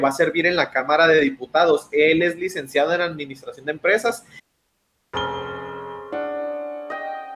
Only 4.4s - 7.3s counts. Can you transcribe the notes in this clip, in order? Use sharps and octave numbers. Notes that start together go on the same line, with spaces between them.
F1 C#4 G#4 C5 G7
D4 F#5
D#5 G5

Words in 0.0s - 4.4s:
va a servir en la Cámara de Diputados. Él es licenciado en Administración de Empresas,